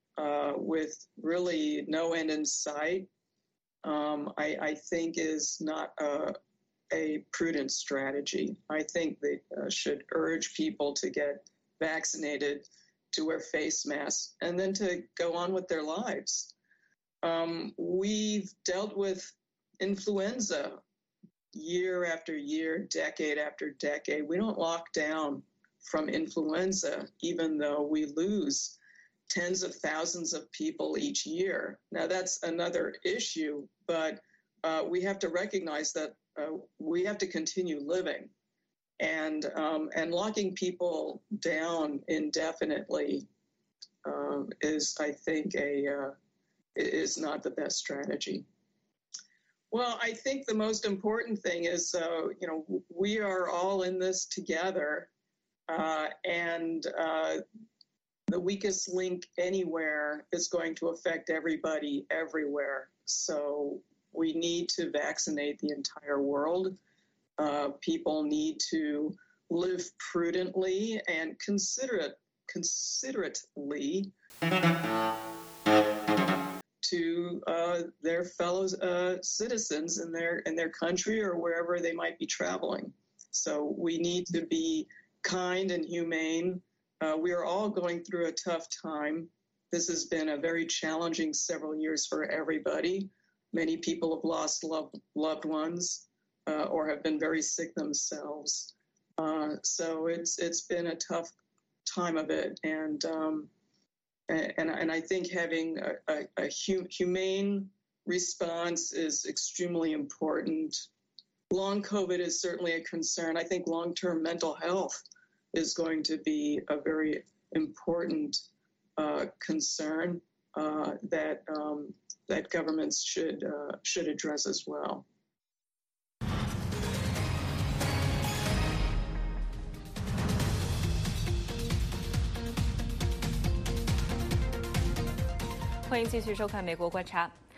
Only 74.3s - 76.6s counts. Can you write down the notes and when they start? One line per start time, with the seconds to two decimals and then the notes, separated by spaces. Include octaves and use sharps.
74.42 E3
74.51 F#3
74.63 E3
74.83 A2
75.66 G#2
76.08 G#2
76.17 F#2
76.28 F#2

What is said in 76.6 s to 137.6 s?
to uh, their fellow uh, citizens in their in their country or wherever they might be traveling. So we need to be kind and humane. Uh, we are all going through a tough time. This has been a very challenging several years for everybody. Many people have lost loved, loved ones uh, or have been very sick themselves. Uh, so it's it's been a tough time of it, and um, and and I think having a, a, a humane response is extremely important. Long COVID is certainly a concern. I think long term mental health is going to be a very important concern uh, that um, that governments should uh, should address as well. 欢迎继续收看《美国观察》。